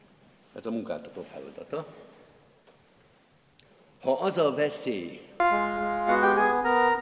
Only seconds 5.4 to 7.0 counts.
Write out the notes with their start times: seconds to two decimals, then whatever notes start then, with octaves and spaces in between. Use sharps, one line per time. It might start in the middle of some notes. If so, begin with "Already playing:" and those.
Already playing: F4 F5
5.52 G#3
5.80 G#3
6.08 B3 F#4 F#5
6.22 G4 G5
6.36 B3 G#4 G#5
6.64 B3 A#4 A#5